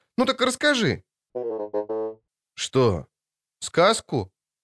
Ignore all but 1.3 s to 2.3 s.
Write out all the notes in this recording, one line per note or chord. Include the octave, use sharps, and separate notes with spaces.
B2
A#2
A2
G#2
G#2
A2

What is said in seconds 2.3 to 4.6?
Что? Сказку.